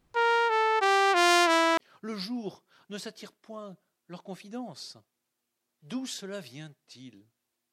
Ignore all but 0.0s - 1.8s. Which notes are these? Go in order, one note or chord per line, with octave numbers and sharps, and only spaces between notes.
A#4
A4
G4
F4
E4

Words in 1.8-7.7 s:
Le jour ne s'attire point leur confidence. D'où cela vient-il?